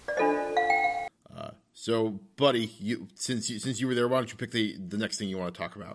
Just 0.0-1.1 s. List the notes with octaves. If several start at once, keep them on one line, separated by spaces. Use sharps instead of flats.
D5
D4 F4 A4 C5 D#5
F5
G5
F5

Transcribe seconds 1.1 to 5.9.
So, buddy, you since you since you were there, why don't you pick the the next thing you want to talk about?